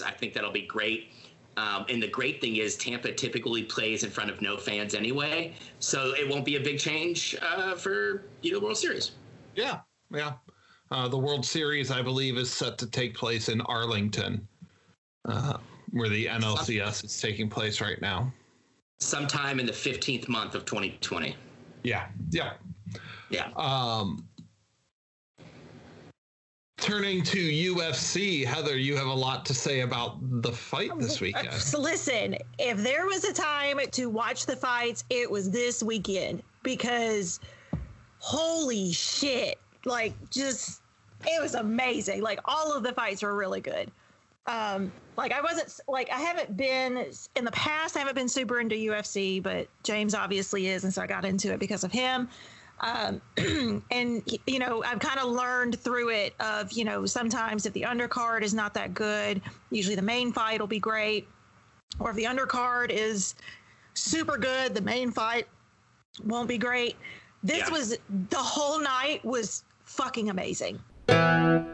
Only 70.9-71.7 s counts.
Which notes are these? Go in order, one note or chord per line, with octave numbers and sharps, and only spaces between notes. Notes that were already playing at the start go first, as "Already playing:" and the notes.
E3 B3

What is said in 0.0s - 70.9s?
I think that'll be great. Um, and the great thing is Tampa typically plays in front of no fans anyway, so it won't be a big change uh, for you know World Series. Yeah, yeah. Uh, the World Series, I believe, is set to take place in Arlington, uh, where the NLCS is taking place right now. Sometime in the 15th month of 2020. Yeah, yeah. Yeah. Um, turning to UFC, Heather, you have a lot to say about the fight this weekend. So listen, if there was a time to watch the fights, it was this weekend because holy shit. Like just it was amazing. Like all of the fights were really good. Um like I wasn't like I haven't been in the past I haven't been super into UFC, but James obviously is and so I got into it because of him. Um, and you know i've kind of learned through it of you know sometimes if the undercard is not that good usually the main fight will be great or if the undercard is super good, the main fight won't be great. This Yeah. was the whole night was fucking amazing.